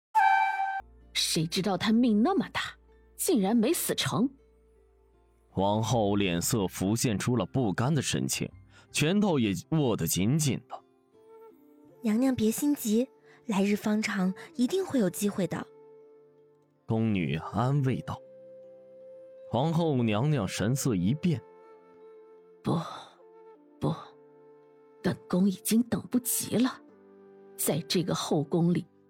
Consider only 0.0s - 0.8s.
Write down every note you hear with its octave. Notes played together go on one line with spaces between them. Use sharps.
A5
G5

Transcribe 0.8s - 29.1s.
谁知道他命那么大，竟然没死成。皇后脸色浮现出了不甘的神情，拳头也握得紧紧的。娘娘别心急，来日方长，一定会有机会的。宫女安慰道。皇后娘娘神色一变：“不，不，本宫已经等不及了。”在这个后宫里，